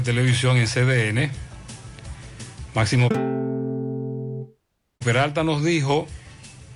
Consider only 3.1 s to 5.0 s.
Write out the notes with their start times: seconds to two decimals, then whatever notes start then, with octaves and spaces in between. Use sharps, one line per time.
3.11 C3 A3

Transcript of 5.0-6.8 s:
Peralta nos dijo